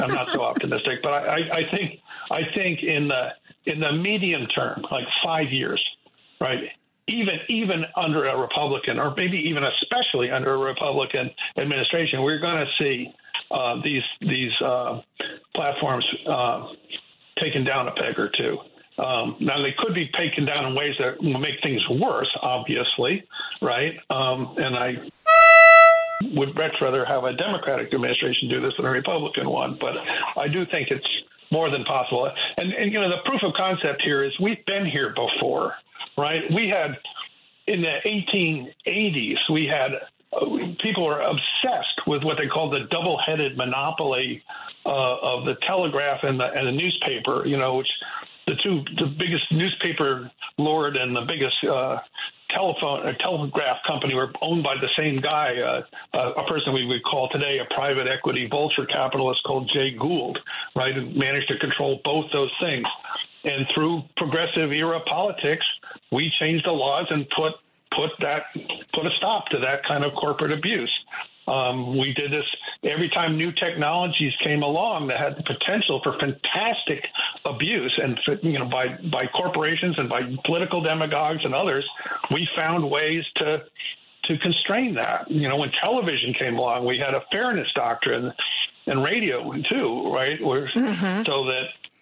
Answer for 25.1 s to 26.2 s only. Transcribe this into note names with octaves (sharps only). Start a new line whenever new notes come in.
E5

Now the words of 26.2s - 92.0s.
would much rather have a Democratic administration do this than a Republican one, but I do think it's more than possible. And, and you know, the proof of concept here is we've been here before, right? We had in the 1880s, we had uh, people were obsessed with what they called the double-headed monopoly uh, of the telegraph and the, and the newspaper. You know, which the two the biggest newspaper lord and the biggest uh, telephone a telegraph company were owned by the same guy, uh, uh, a person we would call today a private equity vulture capitalist called Jay Gould, right, and managed to control both those things. And through progressive era politics, we changed the laws and put put that put a stop to that kind of corporate abuse. Um, we did this every time new technologies came along that had the potential for fantastic abuse, and you know by by corporations and by political demagogues and others, we found ways to to constrain that. You know, when television came along, we had a fairness doctrine, and radio too, right? Where, mm-hmm. So that